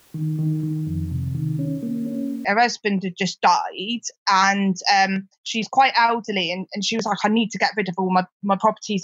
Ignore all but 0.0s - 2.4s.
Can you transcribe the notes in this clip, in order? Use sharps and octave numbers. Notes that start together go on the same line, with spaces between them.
D#3
D#3
D#3
F2
C3
D#3
C#4
A#3
C#4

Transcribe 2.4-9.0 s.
Her husband had just died, and um, she's quite elderly. And, and she was like, I need to get rid of all my, my properties.